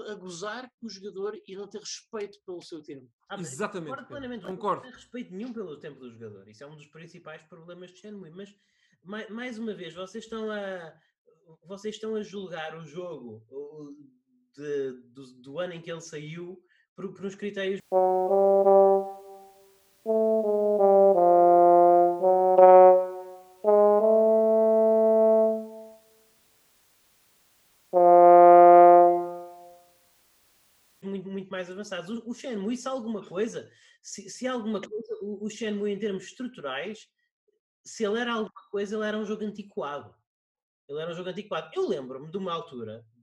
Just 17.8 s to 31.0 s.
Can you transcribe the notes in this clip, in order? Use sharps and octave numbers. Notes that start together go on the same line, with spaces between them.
F#3
G3
G3
A3
G#3
G3
F3
F#3
F#3
G#3
A3
F3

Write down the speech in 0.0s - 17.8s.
a gozar com o jogador e não ter respeito pelo seu tempo. Ah, Exatamente, Concordo plenamente. Concordo. Não tem respeito nenhum pelo tempo do jogador. Isso é um dos principais problemas de Shenmue. Mas, mai- mais uma vez, vocês estão a, vocês estão a julgar o jogo de- do, do ano em que ele saiu por, por uns critérios